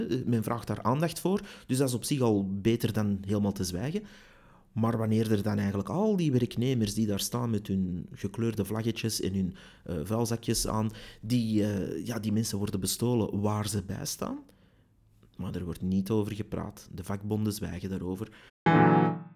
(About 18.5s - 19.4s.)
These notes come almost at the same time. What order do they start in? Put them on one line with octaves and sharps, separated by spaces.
E3 D3 A#2 F#3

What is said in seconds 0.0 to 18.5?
men vraagt daar aandacht voor. Dus dat is op zich al beter dan helemaal te zwijgen. Maar wanneer er dan eigenlijk al die werknemers die daar staan met hun gekleurde vlaggetjes en hun uh, vuilzakjes aan, die, ja, die mensen worden bestolen waar ze bij staan. Maar er wordt niet over gepraat. De vakbonden zwijgen daarover.